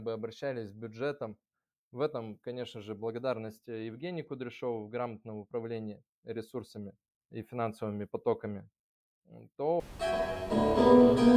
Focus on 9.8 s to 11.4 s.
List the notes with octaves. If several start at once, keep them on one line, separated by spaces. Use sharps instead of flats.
F#4 E5 G5 G#5
F#2
D2 A2 D3
E2 C3 A#3 B3
A#1
A#3 B3 A#4 G5 G#5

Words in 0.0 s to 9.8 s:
бы обращались с бюджетом, в этом, конечно же, благодарность Евгению Кудряшову в грамотном управлении ресурсами и финансовыми потоками, то